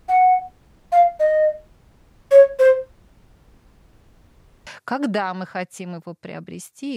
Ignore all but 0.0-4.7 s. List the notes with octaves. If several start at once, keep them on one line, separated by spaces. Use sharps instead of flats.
F#5
F5
D#5
C#5
C5